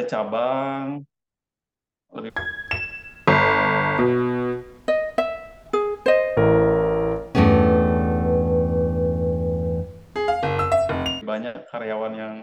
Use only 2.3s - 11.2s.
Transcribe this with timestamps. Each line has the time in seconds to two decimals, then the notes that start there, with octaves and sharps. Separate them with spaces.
2.36 G#6
2.71 E7
3.28 G1
3.99 B2
4.88 D#5
5.18 E5
5.73 G#4
6.06 C5 D#5
6.37 A1 A2 A#4
7.35 E2 G2 E3 A3 B3 C#4
10.16 G#4
10.28 F5
10.43 F#1
10.59 E6
10.72 E5
10.89 F1
11.06 F7